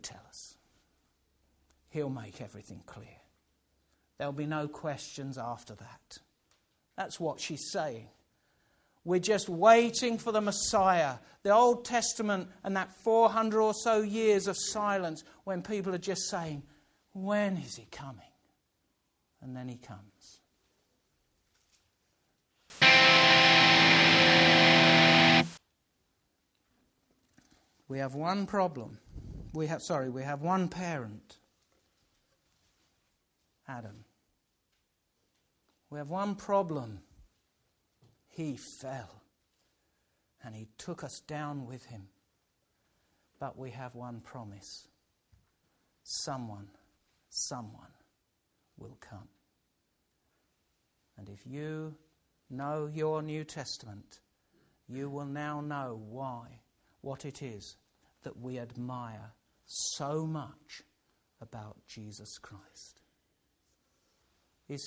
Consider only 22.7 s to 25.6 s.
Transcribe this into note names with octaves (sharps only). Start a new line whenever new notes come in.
E2 C4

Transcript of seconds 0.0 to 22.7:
tell us. He'll make everything clear. There'll be no questions after that. That's what she's saying. We're just waiting for the Messiah. The Old Testament and that 400 or so years of silence when people are just saying, When is he coming? And then he comes.